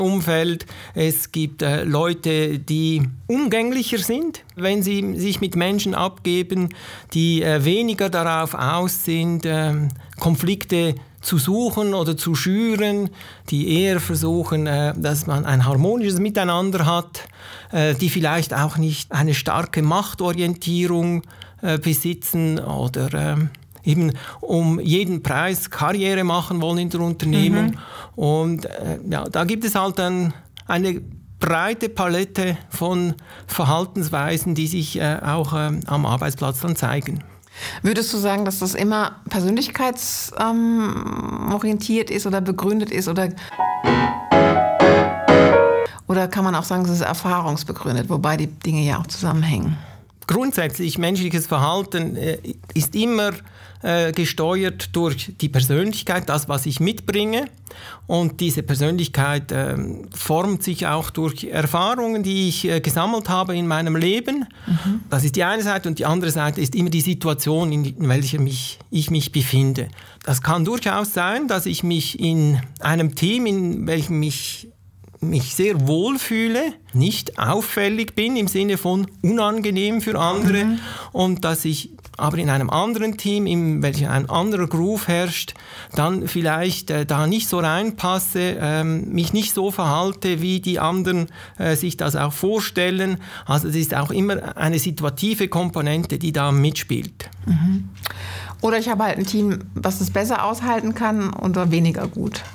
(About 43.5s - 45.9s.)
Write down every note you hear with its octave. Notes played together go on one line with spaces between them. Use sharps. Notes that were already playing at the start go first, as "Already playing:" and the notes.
Already playing: G#5 B5
F#5 A#5
F#1 E2 B2
G#1 F#2 E3 G#3 C#4 E5 G#5
D#5 F#5
G#1 F#2 E3 G#3 C#4 C#5 E5
G#1 F#2 E3 G#3 C#4 B4 D#5
A#4 C#5